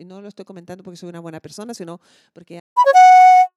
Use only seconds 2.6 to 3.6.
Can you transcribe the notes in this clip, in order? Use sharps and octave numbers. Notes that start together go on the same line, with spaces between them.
B5
C#5
F#5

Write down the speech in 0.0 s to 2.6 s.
no lo estoy comentando porque soy una buena persona, sino porque he